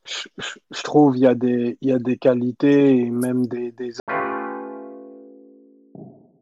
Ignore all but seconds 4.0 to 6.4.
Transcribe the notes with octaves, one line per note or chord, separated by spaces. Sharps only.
A3 C#4 F4 G4 B4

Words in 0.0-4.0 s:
Je, trouve il y, a des, il y a des qualités et même des, des